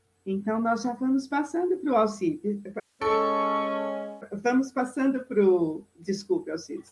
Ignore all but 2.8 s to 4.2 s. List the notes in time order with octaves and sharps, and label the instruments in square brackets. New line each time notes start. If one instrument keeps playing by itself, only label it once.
[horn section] G#3 C#4 [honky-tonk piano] A4 [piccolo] C#6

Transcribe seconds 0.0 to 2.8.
Então, nós já vamos passando para o Alcides.